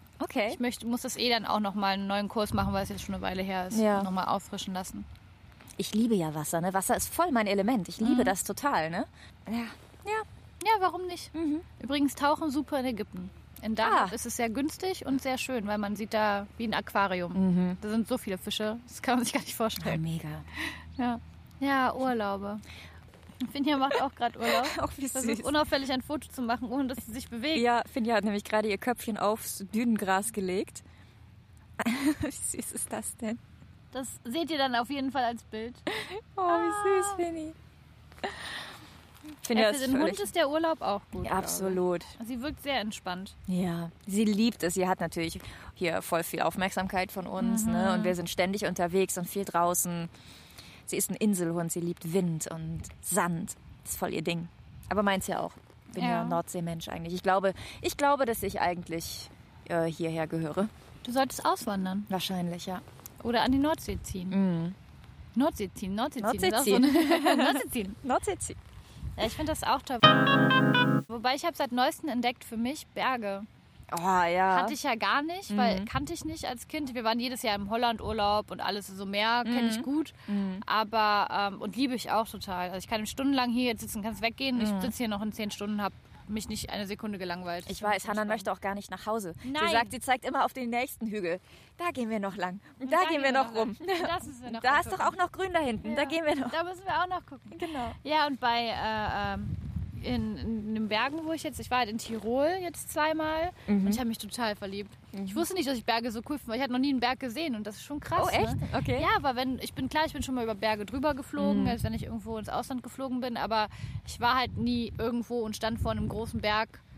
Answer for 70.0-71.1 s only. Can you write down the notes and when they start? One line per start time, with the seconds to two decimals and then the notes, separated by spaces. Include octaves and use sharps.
70.03 C#3 E3 G#3 C4 D#5
70.27 C#5
70.50 C5
70.74 B4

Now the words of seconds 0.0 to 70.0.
Okay. Ich möchte, muss das eh dann auch nochmal einen neuen Kurs machen, weil es jetzt schon eine Weile her ist. Ja. Nochmal auffrischen lassen. Ich liebe ja Wasser, ne? Wasser ist voll mein Element. Ich liebe das total, ne? Ja. Ja. Ja, warum nicht? Übrigens tauchen super in Ägypten. In Dahab Ah. ist es sehr günstig und sehr schön, weil man sieht da wie ein Aquarium. Da sind so viele Fische, das kann man sich gar nicht vorstellen. Mega. Ja, ja Urlaube. Finja macht auch gerade Urlaub. Auch wie Versucht süß. unauffällig ein Foto zu machen, ohne dass sie sich bewegt. Ja, Finja hat nämlich gerade ihr Köpfchen aufs Dünengras gelegt. wie süß ist das denn? Das seht ihr dann auf jeden Fall als Bild. Oh, wie süß, Finny. Ja, für den. Hund ist der Urlaub auch gut. glaube Absolut. ich. Sie wirkt sehr entspannt. Ja, sie liebt es. Sie hat natürlich hier voll viel Aufmerksamkeit von uns. Ne? Und wir sind ständig unterwegs und viel draußen. Sie ist ein Inselhund. Sie liebt Wind und Sand. Das ist voll ihr Ding. Aber meins ja auch. Bin ja, Ja. Nordseemensch eigentlich. Ich glaube, ich glaube, dass ich eigentlich äh, hierher gehöre. Du solltest auswandern Wahrscheinlich, ja. oder an die Nordsee ziehen. Nordsee ziehen, Nordsee ziehen. Nordsee ziehen. Nordsee ziehen. Nordsee ziehen. Ja, ich finde das auch toll.